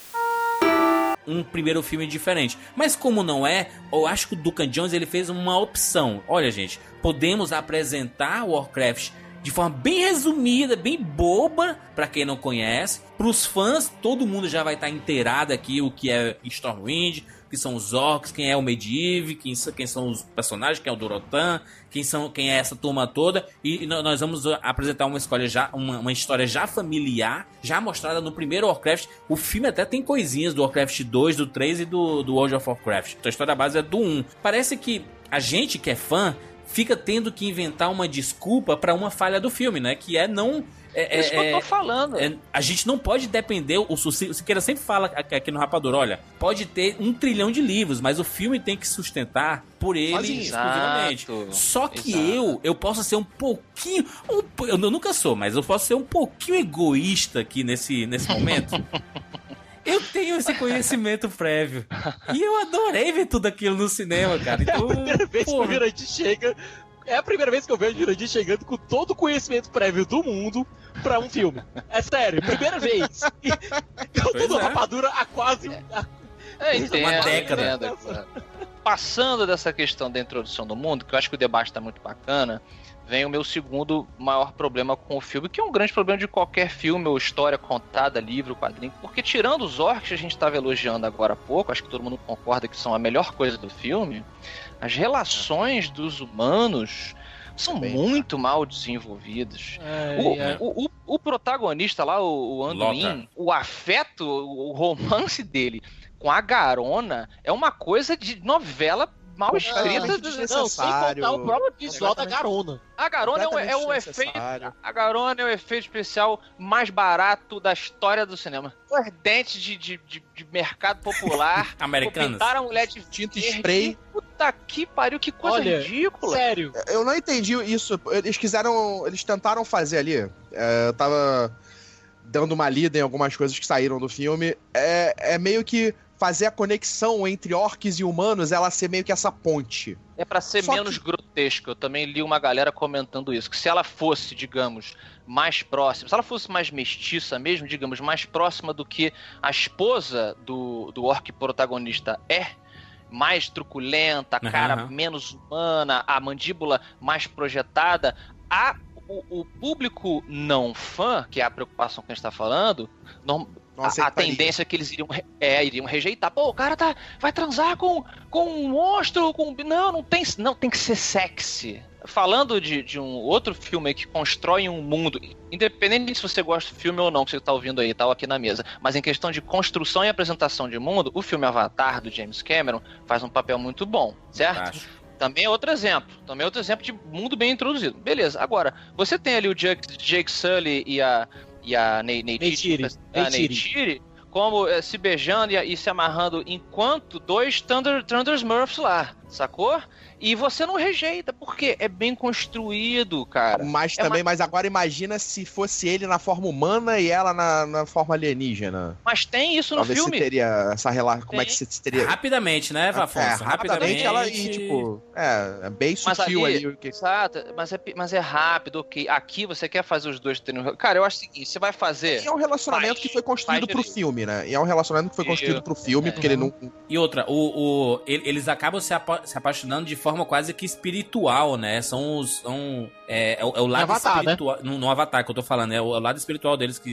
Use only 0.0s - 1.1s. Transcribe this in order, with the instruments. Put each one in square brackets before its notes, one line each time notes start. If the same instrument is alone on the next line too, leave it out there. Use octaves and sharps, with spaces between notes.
[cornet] A#4
[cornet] D4 [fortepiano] E4 [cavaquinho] G4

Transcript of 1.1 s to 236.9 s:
um primeiro filme diferente. Mas como não é, eu acho que o Duncan Jones ele fez uma opção. Olha, gente, podemos apresentar Warcraft de forma bem resumida, bem boba, para quem não conhece. Pros fãs, todo mundo já vai estar tá inteirado aqui o que é Stormwind, que são os orcs, quem é o Medivh, quem, quem são os personagens, quem é o Dorotan, quem, são, quem é essa turma toda. E nós vamos apresentar uma escolha já, uma, uma história já familiar, já mostrada no primeiro Warcraft. O filme até tem coisinhas do Warcraft 2, do 3 e do, do World of Warcraft. Então a história base é do 1. Parece que a gente que é fã fica tendo que inventar uma desculpa para uma falha do filme, né? Que é não é, é, isso que eu tô é, falando. É, a gente não pode depender. O Siqueira sempre fala aqui no Rapador: olha, pode ter um trilhão de livros, mas o filme tem que sustentar por ele exclusivamente. Exato, Só que exato. eu, eu posso ser um pouquinho. Um, eu nunca sou, mas eu posso ser um pouquinho egoísta aqui nesse, nesse momento. Eu tenho esse conhecimento prévio. E eu adorei ver tudo aquilo no cinema, cara. Então, é a primeira vez porra. que o Jurandir chega é a primeira vez que eu vejo o Jurandir chegando com todo o conhecimento prévio do mundo pra um filme. É sério, primeira vez. eu tô no é. rapadura há quase. É, entendo, uma década. Passando dessa questão da introdução do mundo, que eu acho que o debate tá muito bacana, vem o meu segundo maior problema com o filme, que é um grande problema de qualquer filme ou história contada, livro, quadrinho. Porque tirando os orcs que a gente estava elogiando agora há pouco, acho que todo mundo concorda que são a melhor coisa do filme. As relações dos humanos são Bem, muito mal desenvolvidas. É, o, é. O, o, o, protagonista lá, o, o Anduin, o afeto, o romance dele com a Garona é uma coisa de novela mal escrita. Não, sem contar o próprio visual da Garona. A Garona é um, é um efeito. A Garona é o efeito especial mais barato da história do cinema. Os dentes de, de, de, de mercado popular. Americanos. Pintaram a mulher de tinta spray. Puta que pariu, que coisa Olha, ridícula. Sério. Eu não entendi isso. Eles quiseram. Eles tentaram fazer ali. É, eu tava dando uma lida em algumas coisas que saíram do filme. É, é meio que fazer a conexão entre orcs e humanos, ela ser meio que essa ponte. É para ser Só menos que... grotesco. Eu também li uma galera comentando isso, que se ela fosse, digamos, mais próxima, se ela fosse mais mestiça mesmo, digamos, mais próxima do que a esposa do, do orc protagonista é, mais truculenta, a cara uhum. menos humana, a mandíbula mais projetada, a o, o, público não fã, que é a preocupação que a gente está falando, não, a, a, tendência é que eles iriam, é, iriam rejeitar. Pô, o cara tá, vai transar com, com um monstro, com. Não, não tem, não tem que ser sexy. Falando de, de um outro filme que constrói um mundo, independente se você gosta do filme ou não, que você tá ouvindo aí, tal, tá aqui na mesa, mas em questão de construção e apresentação de mundo, o filme Avatar, do James Cameron, faz um papel muito bom, certo? Também é outro exemplo. Também é outro exemplo de mundo bem introduzido. Beleza. Agora, você tem ali o Jake, Jake Sully e a e a Neytiri, Neytiri como é, se beijando e, e, se amarrando enquanto dois Thunder, Thunder Smurfs lá, sacou? E você não rejeita, porque é bem construído, cara. Mas é também, uma... mas agora imagina se fosse ele na forma humana e ela na, na forma alienígena. Mas tem isso no Talvez filme. teria essa relação. Como é que você teria. Rapidamente, né, Vafonso? É, rapidamente, rapidamente ela e, tipo. É, é bem sutil ali, ali. Que... Exato, mas é, mas é rápido, ok. Aqui você quer fazer os dois terem. Cara, eu acho o seguinte: você vai fazer. E é um relacionamento faz, que foi construído pro filme, né? E é um relacionamento que foi construído pro filme, é, porque ele não. E outra, o, o, eles acabam se, apa se apaixonando de forma quase que espiritual, né? São os. São, é, é, é o lado avatar, né? espiritual. Né? No, no, Avatar que eu tô falando, é o, é o, lado espiritual deles que